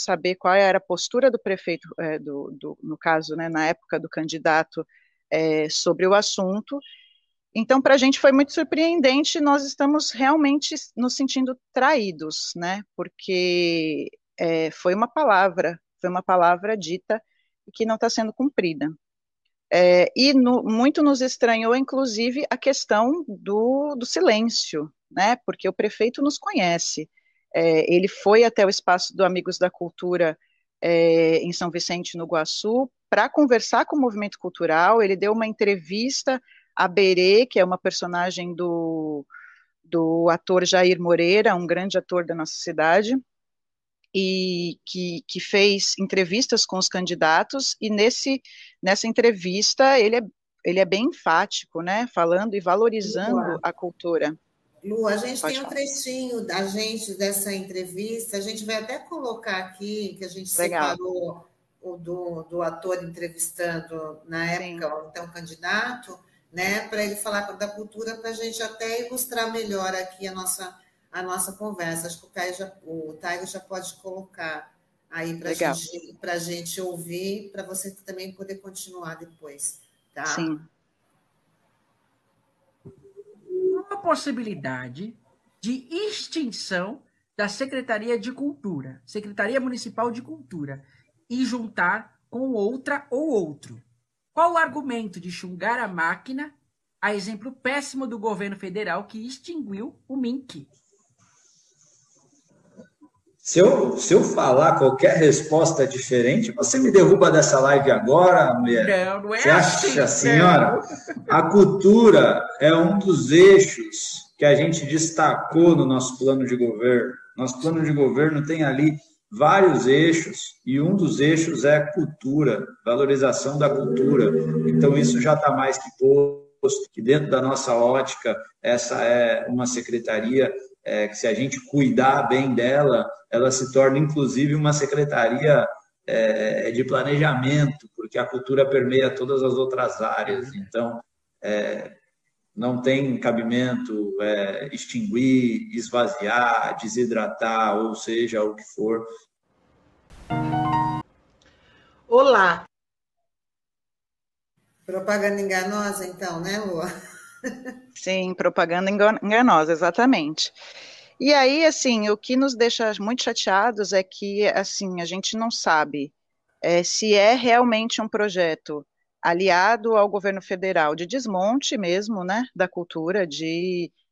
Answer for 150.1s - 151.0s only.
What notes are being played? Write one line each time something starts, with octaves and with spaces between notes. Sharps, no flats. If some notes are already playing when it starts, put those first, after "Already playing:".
C3 D#3 A#3 D#4 F5
F#5
C6
A#5